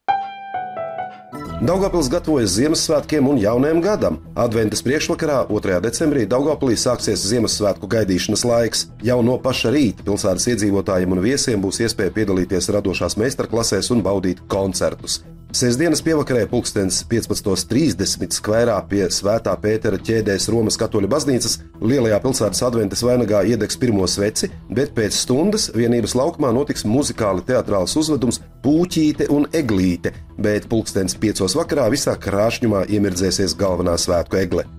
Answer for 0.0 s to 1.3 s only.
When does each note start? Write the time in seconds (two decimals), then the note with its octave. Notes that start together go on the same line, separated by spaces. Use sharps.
0.08 G5
0.54 F#5
0.77 E5
0.98 F#5